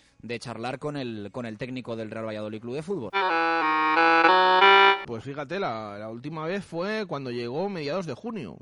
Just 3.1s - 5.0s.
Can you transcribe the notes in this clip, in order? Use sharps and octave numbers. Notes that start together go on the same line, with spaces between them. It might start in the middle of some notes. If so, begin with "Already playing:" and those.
G3
F#3
E3
D#3
E3
E3
F#3
G3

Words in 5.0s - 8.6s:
Pues fíjate, la, última vez fue cuando llegó mediados de junio.